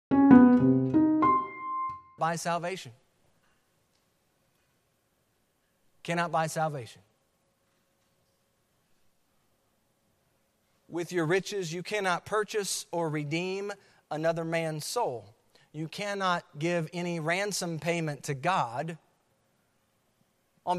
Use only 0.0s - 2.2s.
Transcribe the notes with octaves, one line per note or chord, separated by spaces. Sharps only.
C#4
B3
C3
D#4
C6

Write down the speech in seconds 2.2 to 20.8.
buy salvation. Cannot buy salvation. With your riches, you cannot purchase or redeem another man's soul. You cannot give any ransom payment to God on